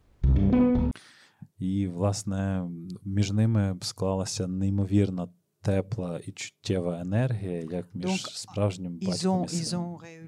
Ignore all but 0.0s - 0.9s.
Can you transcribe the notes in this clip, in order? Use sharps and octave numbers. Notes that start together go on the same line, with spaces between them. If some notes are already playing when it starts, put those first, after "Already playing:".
C2
G2
B3
D1